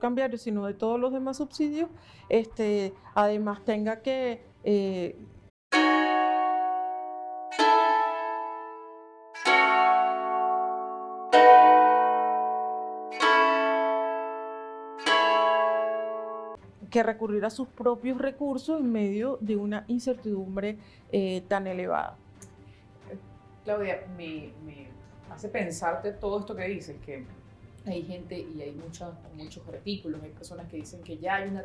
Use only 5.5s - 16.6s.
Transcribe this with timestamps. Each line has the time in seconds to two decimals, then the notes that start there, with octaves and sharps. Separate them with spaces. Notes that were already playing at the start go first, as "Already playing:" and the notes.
5.72 D#4 F#4 C#5 G#5
7.59 E4 A4 E5 G#5
9.45 A3 C#4 F#4 C#5
11.33 A3 D#4 F#4 B4
13.20 C#4 E4 A4
15.06 A3 E4 G#4 C#5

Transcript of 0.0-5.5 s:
cambiario, sino de todos los demás subsidios, este, además tenga que eh,